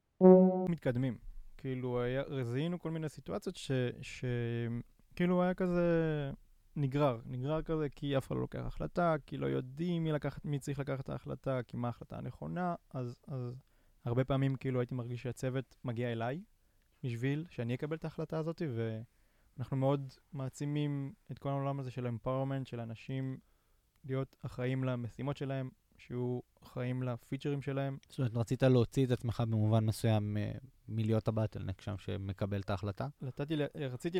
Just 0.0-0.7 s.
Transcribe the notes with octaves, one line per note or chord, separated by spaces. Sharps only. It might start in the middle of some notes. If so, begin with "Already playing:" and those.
F#3